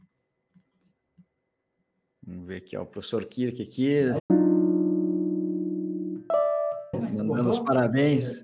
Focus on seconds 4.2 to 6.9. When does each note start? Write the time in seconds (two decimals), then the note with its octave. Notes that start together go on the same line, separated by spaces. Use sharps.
4.30 F#3 D4 D#4 F4
6.30 D5 E5